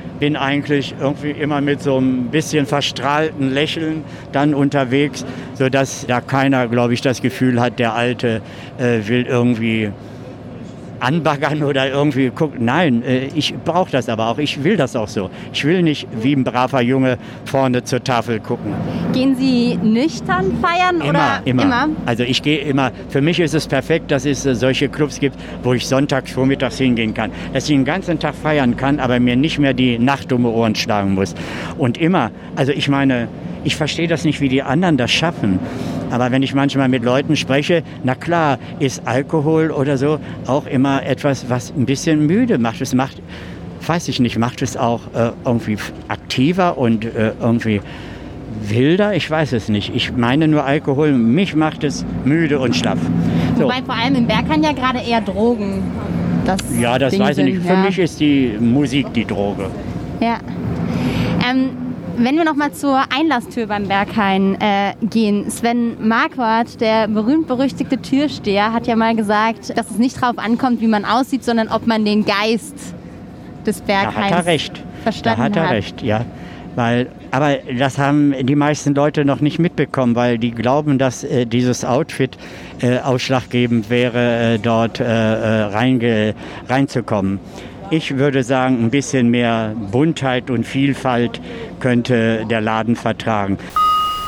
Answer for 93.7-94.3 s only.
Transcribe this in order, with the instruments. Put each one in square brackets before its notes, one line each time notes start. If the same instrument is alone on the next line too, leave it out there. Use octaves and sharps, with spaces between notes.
[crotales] D#6